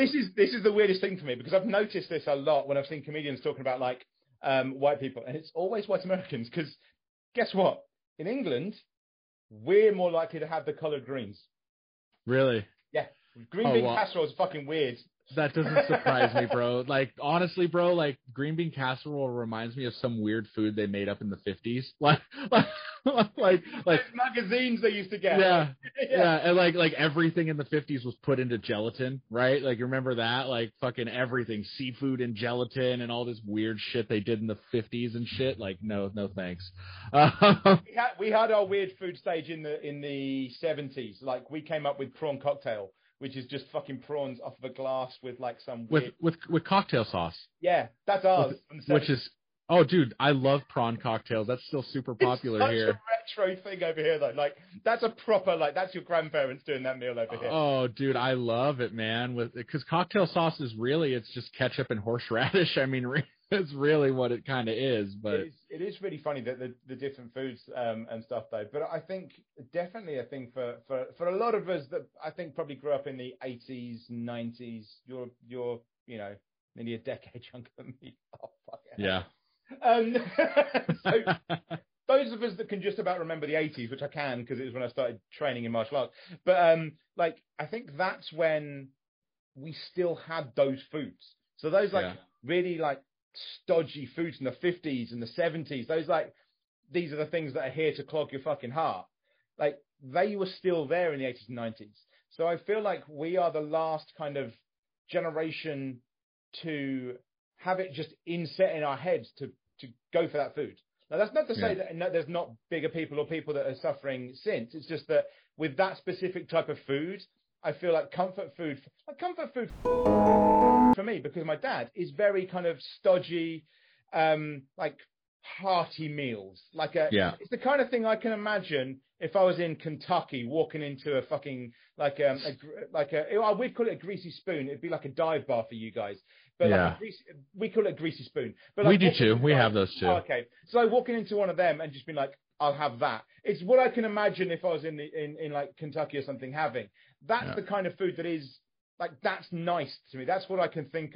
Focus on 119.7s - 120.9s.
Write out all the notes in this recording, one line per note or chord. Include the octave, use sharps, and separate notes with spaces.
B4
G#2
A4
B3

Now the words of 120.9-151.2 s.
for me, because my dad is very kind of stodgy, um, like hearty meals. Like a, Yeah. it's the kind of thing I can imagine if I was in Kentucky walking into a fucking like um a, like a we'd call it a greasy spoon. It'd be like a dive bar for you guys, but Yeah. a greasy, we call it a greasy spoon. But we do too. We like- have those too. Oh, okay, so like walking into one of them and just being like, I'll have that. It's what I can imagine if I was in the in, in like Kentucky or something having. That's Yeah. the kind of food that is like that's nice to me. That's what I can think